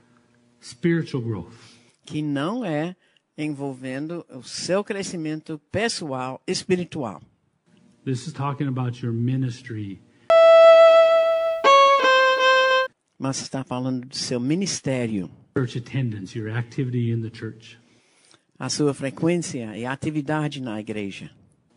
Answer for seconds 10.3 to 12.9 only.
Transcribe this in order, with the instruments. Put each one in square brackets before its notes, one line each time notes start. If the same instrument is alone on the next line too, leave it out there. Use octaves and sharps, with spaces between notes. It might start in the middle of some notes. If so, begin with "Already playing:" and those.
Already playing: [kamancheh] E5
C#5
C5
C5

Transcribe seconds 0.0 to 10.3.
que não é envolvendo o seu crescimento pessoal, espiritual, This is talking about your ministry,